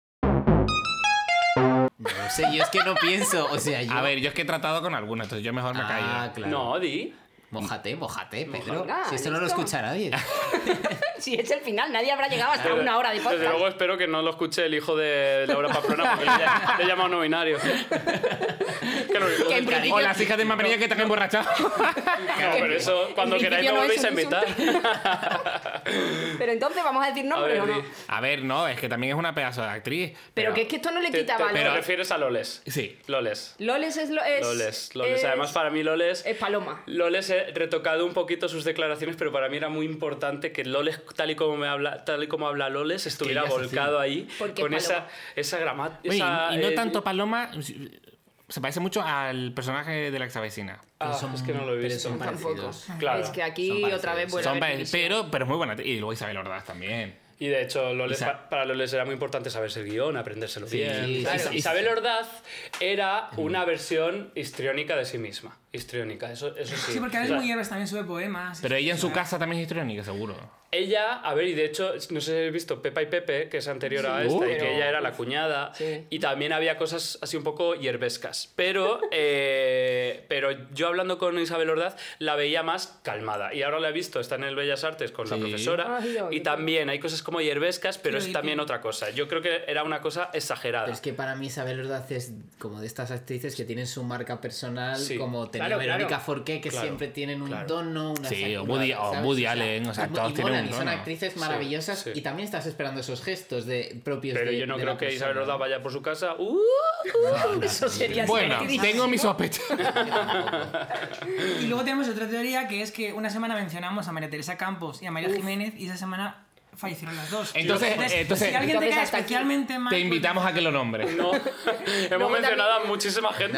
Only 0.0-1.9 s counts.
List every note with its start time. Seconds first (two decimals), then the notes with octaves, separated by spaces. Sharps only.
0.23 C#2
0.47 A1
0.68 D#6
0.85 E6
1.04 G#5
1.28 F5
1.42 F5
1.56 C3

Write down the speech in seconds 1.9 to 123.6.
No sé, yo es que no pienso. O sea, yo. A ver, yo es que he tratado con algunos, entonces yo mejor me Ah, callo. claro. no, di. Mójate, mójate, Pedro. Si esto no lo escucha nadie. Si es el final, nadie habrá llegado hasta Desde- una hora de podcast. Desde luego espero que no lo escuche el hijo de Laura Pamplona porque le, he llamado no binario. que lo Que en principio- O las hijas de María que te han emborrachado. No, pero eso cuando queráis me no volvéis a invitar. Pero entonces vamos a decir A nombres ver, o no. A ver, no, es que también es una pedazo de actriz. Pero que es que esto no le Te, quita te- valor. te refieres a Loles. Sí. Loles. Loles es lo es. Loles. Loles. es- Además, para mí Loles... Es paloma. Loles he retocado un poquito sus declaraciones, pero para mí era muy importante que Loles, tal y como me habla, tal y como habla Loles, estuviera volcado ahí Porque con es esa esa gramática. Y no tanto Paloma, se parece mucho al personaje de la exavecina. Ah, Son- es que no lo he pero visto. son parecidos. Claro. Es que aquí Son otra vez vuelve a haber pero, pero es muy buena. Y luego Isabel Ordaz también. Y de hecho, Loles, Isa- pa- para Loles era muy importante saberse el guion, aprendérselo Sí, bien. sí, Claro. sí. Isabel Ordaz era una versión histriónica de sí misma. Histriónica, eso, eso sí. Sí, porque a O veces sea, muy también sube poemas. Pero ella en su casa también es histriónica, seguro. Ella, a ver, y de hecho, no sé si habéis visto Pepa y Pepe, que es anterior a esta, y que ella era la cuñada, Sí. y también había cosas así un poco hierbescas. Pero, eh, pero yo hablando con Isabel Ordaz, la veía más calmada. Y ahora la he visto, está en el Bellas Artes con la profesora, Ay, y también hay cosas como hierbescas, pero es también otra cosa. Yo creo que era una cosa exagerada. Pero es que para mí Isabel Ordaz es como de estas actrices que tienen su marca personal, Sí. como tenía Claro, Verónica claro. Forqué, que Claro, siempre tienen un claro. tono, una Sí, o Woody- o ¿sabes? Woody Allen, o sea, y- todos y tienen molan, un y son tono. actrices maravillosas sí. y también estás esperando esos gestos de propios Pero de- yo no de creo que Isabel. Ordaz vaya por su casa. ¡Uh! Eso sería Bueno, tengo mis sospechas. Y luego tenemos otra teoría que es que una semana mencionamos a María Teresa Campos y a María Jiménez y esa semana fallecieron las dos. Entonces- entonces- si alguien te Entonces cae especialmente mal. Te pues- invitamos a que lo nombres. No, hemos mencionado a muchísima gente.